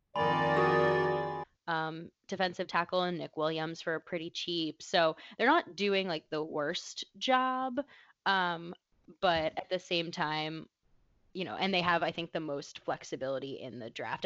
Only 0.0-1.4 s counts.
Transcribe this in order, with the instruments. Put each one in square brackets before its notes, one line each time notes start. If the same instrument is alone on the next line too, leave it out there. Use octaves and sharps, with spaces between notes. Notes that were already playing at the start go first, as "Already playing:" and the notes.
[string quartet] F2 D#3 A#3 [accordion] D5 [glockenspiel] G#5 B5 C6
[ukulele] F#4 G#4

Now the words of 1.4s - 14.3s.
um, defensive tackle and Nick Williams for pretty cheap. So they're not doing like the worst job. Um, but at the same time, you know, and they have, I think, the most flexibility in the draft.